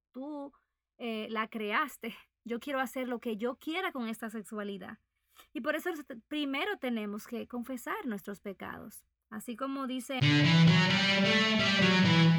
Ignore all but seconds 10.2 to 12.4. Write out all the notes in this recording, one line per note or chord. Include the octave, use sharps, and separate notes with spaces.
D3
E3
F#3
G3
A3
G3
F#3
E3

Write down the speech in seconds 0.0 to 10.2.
tú eh, la creaste. Yo quiero hacer lo que yo quiera con esta sexualidad. Y por eso primero tenemos que confesar nuestros pecados. Así como dice